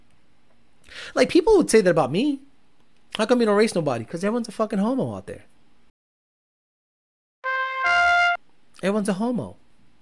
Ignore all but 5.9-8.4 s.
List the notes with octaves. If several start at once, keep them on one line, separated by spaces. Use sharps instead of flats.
C5
F5